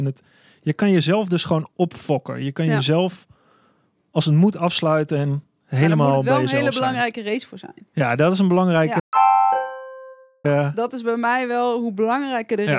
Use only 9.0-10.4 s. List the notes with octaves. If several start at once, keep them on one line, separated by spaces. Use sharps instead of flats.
G5 A5 C6 E6
C5